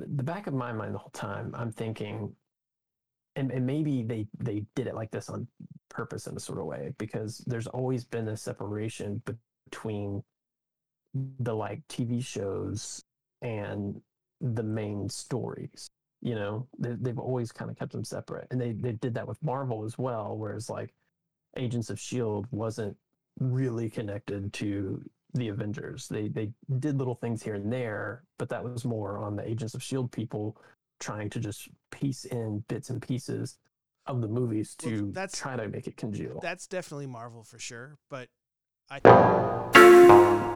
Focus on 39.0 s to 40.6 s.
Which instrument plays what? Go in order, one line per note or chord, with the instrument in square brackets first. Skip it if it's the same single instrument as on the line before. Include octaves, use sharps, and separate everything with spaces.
[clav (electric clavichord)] A#1 G2 B2
[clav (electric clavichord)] A3 C#4 F5 [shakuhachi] F4
[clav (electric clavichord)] G#2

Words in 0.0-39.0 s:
the back of my mind the whole time, I'm thinking, and, and maybe they they did it like this on purpose in a sort of way because there's always been a separation between the like TV shows and the main stories. You know, they, they've always kind of kept them separate, and they they did that with Marvel as well. Whereas like Agents of Shield wasn't really connected to the Avengers. They they did little things here and there, but that was more on the Agents of Shield people trying to just piece in bits and pieces of the movies Well, to that's- try to make it congeal. that's definitely marvel for sure but i